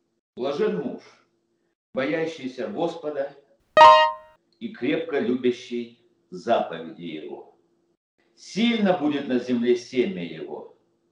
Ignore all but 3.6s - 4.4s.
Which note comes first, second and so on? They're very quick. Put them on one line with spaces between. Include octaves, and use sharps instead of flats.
D#5 A#5 C6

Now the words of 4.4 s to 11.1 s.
и крепко любящий заповеди Его. Сильно будет на земле семя Его,